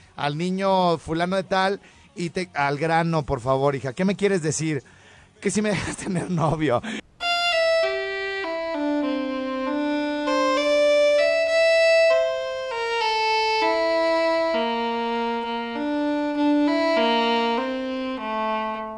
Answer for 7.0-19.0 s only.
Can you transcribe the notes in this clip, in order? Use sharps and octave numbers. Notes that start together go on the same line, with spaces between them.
F5
E5
G4
E4
D4
C4
D4
C5
D5
E5
E5
C5
A#4
A4
E4
A#3
A#3
D4
D4
E4
A#3
C4
A3